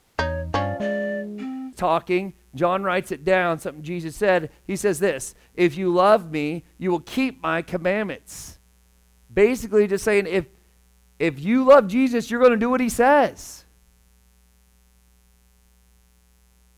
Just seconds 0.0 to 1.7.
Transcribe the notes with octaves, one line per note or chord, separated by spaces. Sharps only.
E2 D#4 C#5
G2 F3 C#4 D5
G#3 D5
C4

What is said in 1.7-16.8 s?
talking, John writes it down, something Jesus said. He says this If you love me, you will keep my commandments. Basically, just saying, if, if you love Jesus, you're going to do what he says.